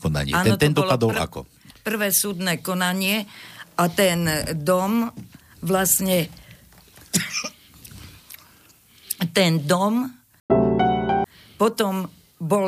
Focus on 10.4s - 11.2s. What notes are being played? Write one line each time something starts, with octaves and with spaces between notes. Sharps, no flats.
D2 C3 F#3 A3 E5
F#5
G5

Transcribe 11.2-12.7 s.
potom bol